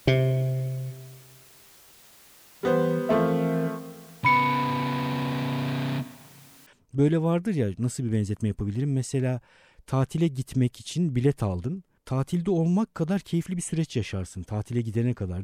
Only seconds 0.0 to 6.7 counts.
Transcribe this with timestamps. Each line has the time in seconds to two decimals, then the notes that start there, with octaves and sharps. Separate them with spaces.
0.07 C3
2.63 E3 G3 B3 C5
3.09 E3 F3 A3 C4 A#4 E5
4.25 C#3 B3 B5 C#7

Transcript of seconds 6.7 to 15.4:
Böyle vardır ya nasıl bir benzetme yapabilirim? Mesela tatile gitmek için bilet aldın tatilde olmak kadar keyifli bir süreç yaşarsın tatile gidene kadar